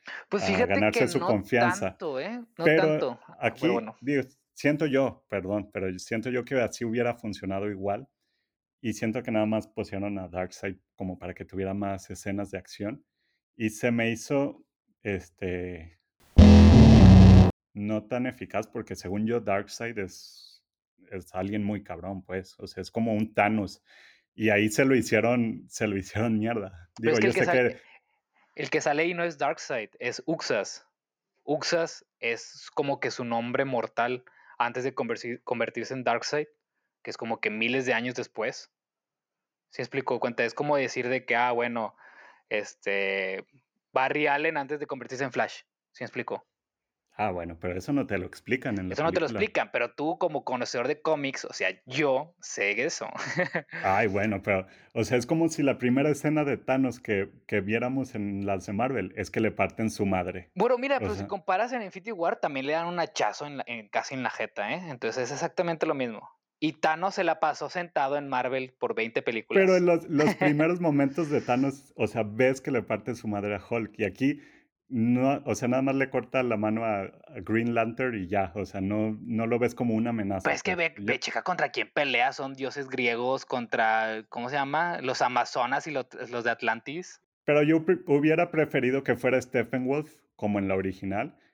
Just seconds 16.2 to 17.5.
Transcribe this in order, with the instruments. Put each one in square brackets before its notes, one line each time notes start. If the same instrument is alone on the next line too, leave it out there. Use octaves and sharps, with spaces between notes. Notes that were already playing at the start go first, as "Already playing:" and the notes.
[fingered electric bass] E2 G#3
D2 A2 C3
A#1 F#2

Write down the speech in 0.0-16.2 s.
Pues a ganarse que su no confianza. tanto, ¿eh? No pero tanto. aquí, Pero bueno. digo, siento yo, perdón, pero siento yo que así hubiera funcionado igual. Y siento que nada más pusieron a Darkseid como para que tuviera más escenas de acción. Y se me hizo este,